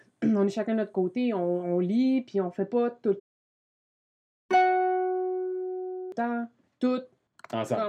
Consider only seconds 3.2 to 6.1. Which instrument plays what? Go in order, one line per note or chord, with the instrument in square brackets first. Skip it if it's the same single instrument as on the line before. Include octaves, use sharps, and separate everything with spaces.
[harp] F#4 F#5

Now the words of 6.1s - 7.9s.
temps tout Ensemble.